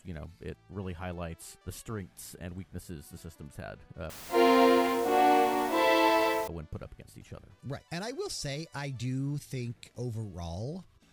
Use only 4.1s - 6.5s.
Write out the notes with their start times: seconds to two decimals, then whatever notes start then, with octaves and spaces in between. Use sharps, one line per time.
4.33 C4 F4 A#4
5.02 A#3 D4 F#4
5.71 E4 A4 C5 E5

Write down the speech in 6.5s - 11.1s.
when put up against each other. Right. And I will say, I do think overall,